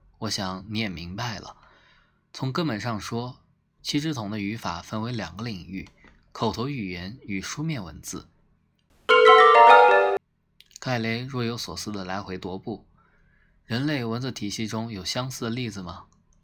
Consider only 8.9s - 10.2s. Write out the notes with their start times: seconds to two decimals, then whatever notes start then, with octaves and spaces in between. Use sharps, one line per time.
9.09 A4 B4 C6 F6 C#7 F7
9.25 F#5 C6 E6 B6
9.38 A#4 D6 A#6
9.55 D5 F5 A#5
9.67 B4 D5 F#5 G#5 D#6 F6
9.88 G4 D5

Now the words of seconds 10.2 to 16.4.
盖雷若有所思地来回踱步。人类文字体系中有相似的例子吗？